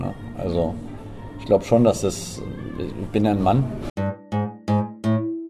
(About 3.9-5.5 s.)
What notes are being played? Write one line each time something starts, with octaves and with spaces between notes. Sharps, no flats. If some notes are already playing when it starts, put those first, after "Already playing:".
G2
G#2
G#2
A2